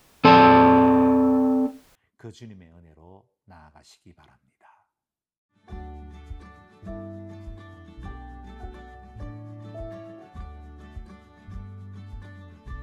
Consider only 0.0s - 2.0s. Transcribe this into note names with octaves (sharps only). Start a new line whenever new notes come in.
C4 A4 D5 A5